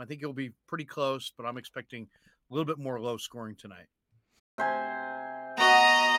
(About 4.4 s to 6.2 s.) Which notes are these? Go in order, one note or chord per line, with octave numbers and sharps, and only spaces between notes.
C3 C5 G#5
B3 F#4 D#5 A#5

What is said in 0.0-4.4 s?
I think it'll be pretty close, but I'm expecting a little bit more low scoring tonight.